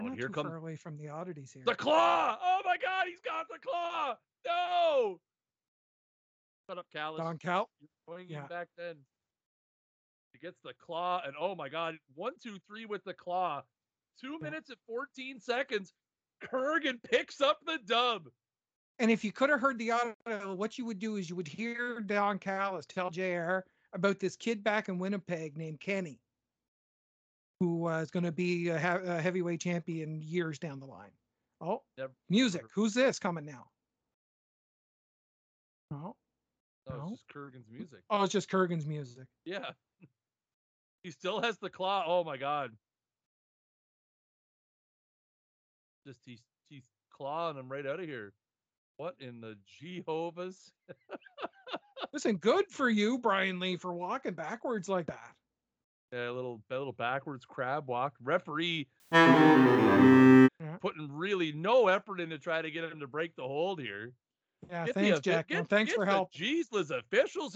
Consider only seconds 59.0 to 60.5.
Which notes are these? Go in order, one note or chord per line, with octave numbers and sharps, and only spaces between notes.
E3
C3
D#3
C3
B2
A2
G2
C3